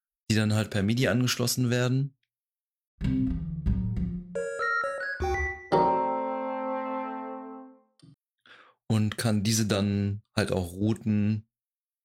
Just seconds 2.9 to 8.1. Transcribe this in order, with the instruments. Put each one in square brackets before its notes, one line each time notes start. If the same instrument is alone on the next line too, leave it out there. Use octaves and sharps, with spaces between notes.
[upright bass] C3 G3
D2 E3
A2 F#3
F3
[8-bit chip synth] A#4 C#5
E6 F6 A#6
C#5
F#6 G#6
D2 F#4 G5
B6
[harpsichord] D#3 F#3 [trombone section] A3 C4 [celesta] D5 G5 A#5